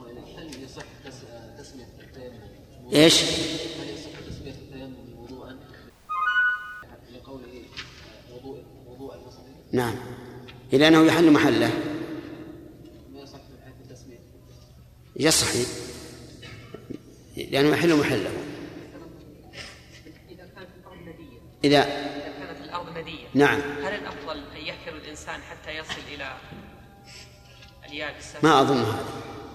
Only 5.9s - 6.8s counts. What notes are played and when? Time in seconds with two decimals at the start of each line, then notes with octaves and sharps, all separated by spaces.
6.10 D#6
6.15 C6
6.21 D#6
6.26 F#6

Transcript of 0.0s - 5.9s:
هل يصح تسمية التيمم إيش؟ هل يصح تسمية التيمم وضوءا